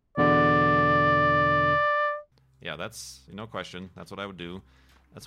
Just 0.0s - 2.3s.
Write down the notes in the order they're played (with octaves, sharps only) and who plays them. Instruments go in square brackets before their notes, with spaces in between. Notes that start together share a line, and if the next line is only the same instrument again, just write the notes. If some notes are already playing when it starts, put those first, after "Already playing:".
[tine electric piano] E2 B2 D3 [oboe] D5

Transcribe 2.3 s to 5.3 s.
yeah, that's no question. That's what I would do. That's